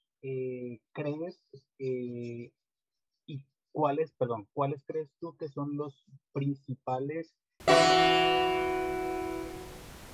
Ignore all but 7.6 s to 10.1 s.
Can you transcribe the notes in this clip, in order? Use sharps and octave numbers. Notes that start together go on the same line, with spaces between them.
E3 F#4 E5